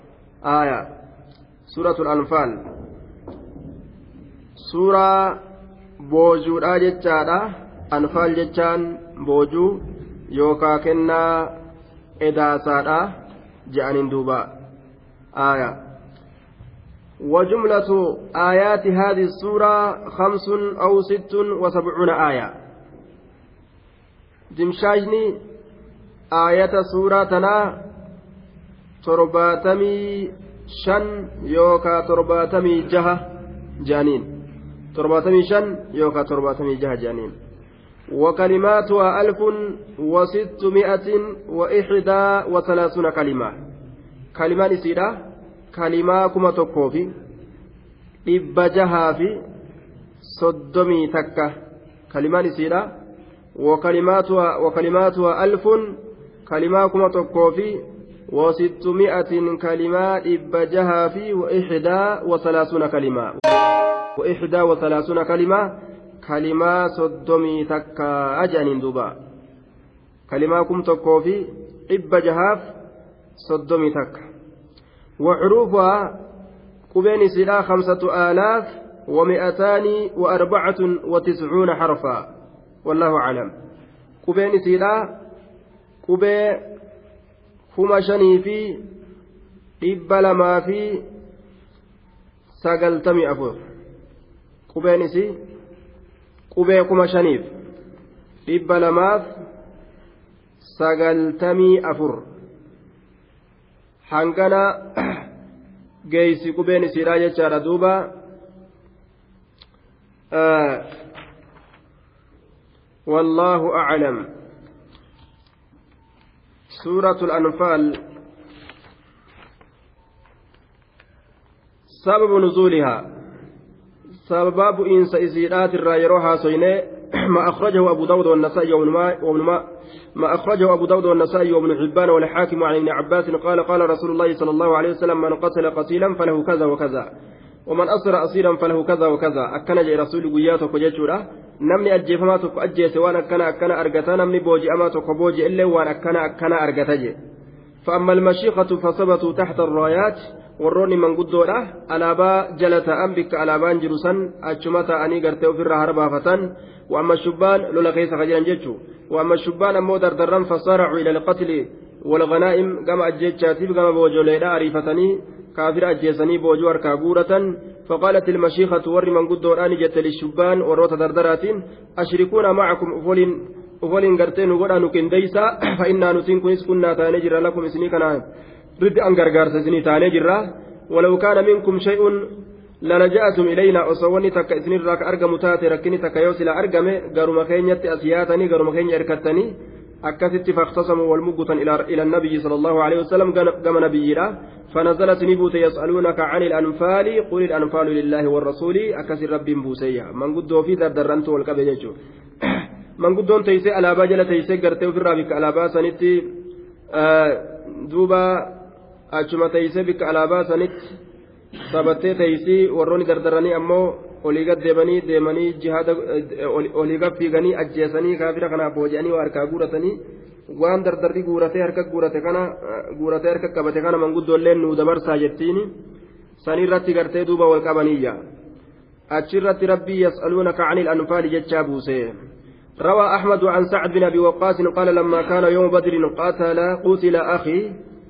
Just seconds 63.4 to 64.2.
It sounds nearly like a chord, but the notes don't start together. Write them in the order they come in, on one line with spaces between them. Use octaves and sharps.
D#4 D5 G#4